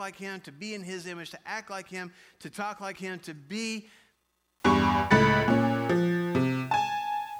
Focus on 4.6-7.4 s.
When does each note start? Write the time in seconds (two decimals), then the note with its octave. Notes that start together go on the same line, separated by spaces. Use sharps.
4.64 E2 G2 G3 C#6
5.11 C#2 A2 B5 F#6 A6 C#7
5.48 A#2 C#4
5.89 F3
6.35 C3
6.71 G#5 A5